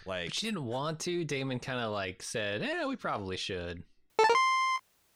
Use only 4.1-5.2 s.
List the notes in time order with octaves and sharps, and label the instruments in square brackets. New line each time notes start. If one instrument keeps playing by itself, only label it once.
[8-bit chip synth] A4
A5
A#4
C6